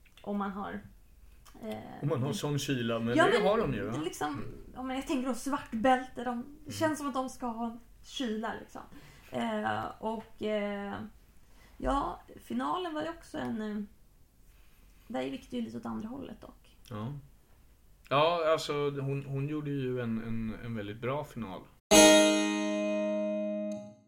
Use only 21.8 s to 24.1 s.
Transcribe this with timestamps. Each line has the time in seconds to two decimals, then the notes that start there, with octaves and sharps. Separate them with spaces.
21.91 G#3 D#4 A#4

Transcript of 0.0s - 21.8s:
Om man har... Eh, Om man har sån kyla, men Ja, det men har de ju. va? Liksom, om jag tänker då svartbälte, de, Mm. det känns som att de ska ha kyla liksom. Eh, och eh, ja, finalen var ju också en... Eh, där gick det ju lite åt andra hållet dock. Ja. Ja, alltså hon, hon gjorde ju en, en, en väldigt bra final,